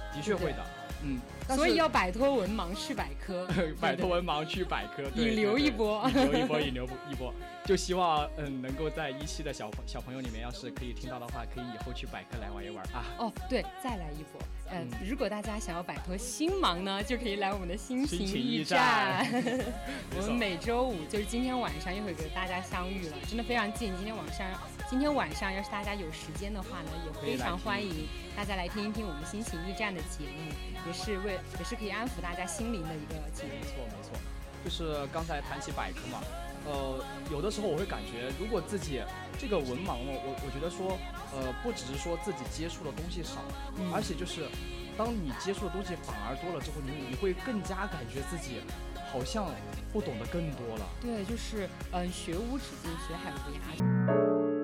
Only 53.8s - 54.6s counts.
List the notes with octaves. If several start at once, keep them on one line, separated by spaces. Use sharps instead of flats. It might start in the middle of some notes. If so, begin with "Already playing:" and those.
Already playing: B2 F#3 A3
A3 D4 G#4 C#5 E5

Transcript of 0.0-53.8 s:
的确会的，嗯。所以要摆脱文盲去百科，摆脱文盲去百科，引流一波引流一波， 引流一波。就希望嗯能够在一期的小朋小朋友里面，要是可以听到的话，可以以后去百科来玩一玩啊。哦，对，再来一波。呃，嗯如果大家想要摆脱心盲呢，就可以来我们的心情驿驿站。我们每周五就是今天晚上又会跟大家相遇了，真的非常近。今天晚上，今天晚上要是大家有时间的话呢，也非常欢迎大家来听一听我们心情驿站的节目，也是为也是可以安抚大家心灵的一个节目没。错没错，就是刚才谈起百科嘛，呃，有的时候我会感觉，如果自己这个文盲了，我我觉得说，呃，不只是说自己接触的东西少，嗯而且就是当你接触的东西反而多了之后，你你会更加感觉自己好像不懂得更多了。对，就是嗯，学无止境，学海无涯。